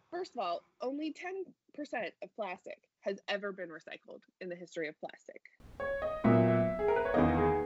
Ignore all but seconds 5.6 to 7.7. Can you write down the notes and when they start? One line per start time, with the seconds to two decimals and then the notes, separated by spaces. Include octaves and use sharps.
5.80 C#5
6.02 D#5
6.24 A#2 F#3 B3 E5
6.47 E5
6.79 G#4
6.88 A#4
6.96 B4
7.05 C#5
7.14 E2 D#3 A#3 D#5
7.37 G#4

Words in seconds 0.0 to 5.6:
First of all, only 10% of plastic has ever been recycled in the history of plastic.